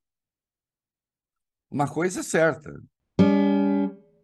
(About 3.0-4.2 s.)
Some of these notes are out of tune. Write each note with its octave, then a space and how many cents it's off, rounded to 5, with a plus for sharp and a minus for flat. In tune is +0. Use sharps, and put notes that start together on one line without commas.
G3 +30 C#4 +45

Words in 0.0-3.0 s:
Uma coisa é certa,